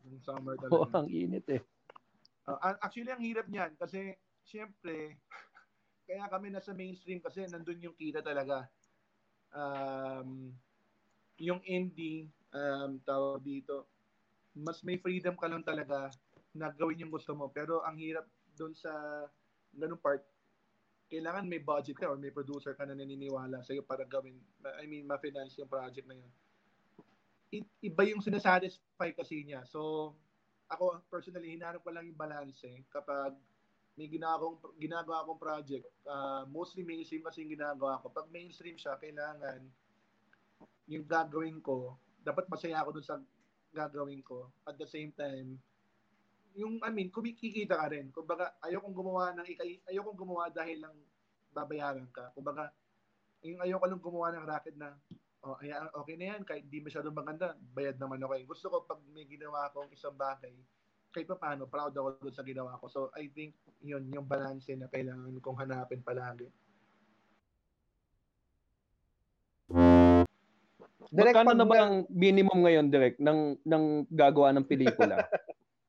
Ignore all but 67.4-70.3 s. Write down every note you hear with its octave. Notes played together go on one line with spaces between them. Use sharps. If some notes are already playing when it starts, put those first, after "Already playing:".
F2